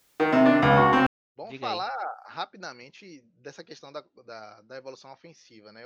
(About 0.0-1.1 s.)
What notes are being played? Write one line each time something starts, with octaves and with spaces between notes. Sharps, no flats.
D#3
C3
D4
C#2
F#4
C4